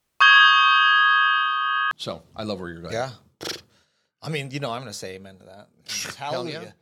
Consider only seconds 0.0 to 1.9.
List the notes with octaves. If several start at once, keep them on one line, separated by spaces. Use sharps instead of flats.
C#6 D#6 G6 G#6 G7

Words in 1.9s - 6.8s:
So I love where you're going. Yeah. I mean, you know, I'm going to say amen to that. Hallelujah.